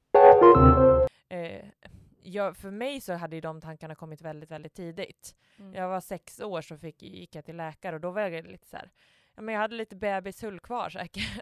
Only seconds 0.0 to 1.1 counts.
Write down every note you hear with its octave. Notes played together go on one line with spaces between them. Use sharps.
G#4 B4 C#5 F#5 G5 A5
F4 A#4 C6
D2 C3 C4 E6
C5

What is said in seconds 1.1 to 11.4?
eh, jag, för mig så hade ju de tankarna kommit väldigt, väldigt tidigt. Mm. Jag var sex år så fick, gick jag till läkare och då var jag lite så här, ja, men jag hade lite bebishull kvar säkert.